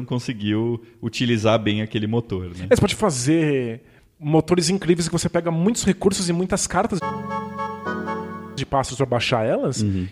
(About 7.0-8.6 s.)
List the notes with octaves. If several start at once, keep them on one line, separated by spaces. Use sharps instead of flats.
F#2 C#3 G#3 A4 C#5
A4 C#5
A4 C#5
F#2 E3 A3 C#4 F#4 B4 D#5
A4 C#5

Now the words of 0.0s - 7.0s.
conseguiu utilizar bem aquele motor. Né? Você pode fazer motores incríveis que você pega muitos recursos e muitas cartas